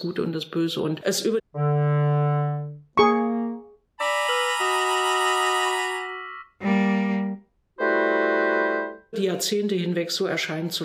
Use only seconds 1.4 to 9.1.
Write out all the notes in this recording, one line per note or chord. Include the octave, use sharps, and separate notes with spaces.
D3
A#3 G#4 C#6
D5 G#5 A#5 B5 D6 E6 B6
B4 E6 F6 F#7
F#4 D#5
C#6 A#6 B6
G3 A#3
G3 A3 E4 F#4 B4 C5